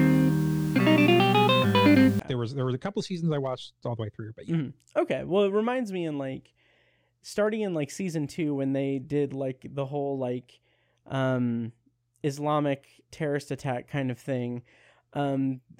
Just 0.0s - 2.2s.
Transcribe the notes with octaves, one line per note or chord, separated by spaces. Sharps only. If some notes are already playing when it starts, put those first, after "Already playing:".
Already playing: D#2 D#3 G3 C4
B1 B2 G3 C4
D#4
D4
F4
G4
G#4
C5
G#2 G3
B4
D4
C4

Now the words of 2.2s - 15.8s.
off. There was there was a couple seasons I watched all the way through, but yeah. Mhm. Okay. Well, it reminds me in like starting in like season 2 when they did like the whole like um Islamic terrorist attack kind of thing. Um